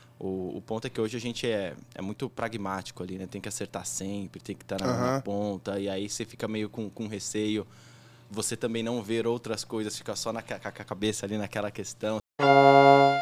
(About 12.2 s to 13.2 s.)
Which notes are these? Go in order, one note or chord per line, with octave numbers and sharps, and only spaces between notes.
C#3 F5